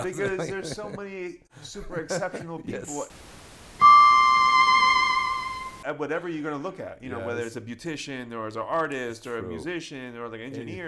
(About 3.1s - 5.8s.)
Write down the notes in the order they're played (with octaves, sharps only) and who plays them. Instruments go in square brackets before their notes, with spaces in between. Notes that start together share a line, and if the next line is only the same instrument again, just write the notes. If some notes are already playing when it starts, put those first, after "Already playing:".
[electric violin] C6 [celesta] D6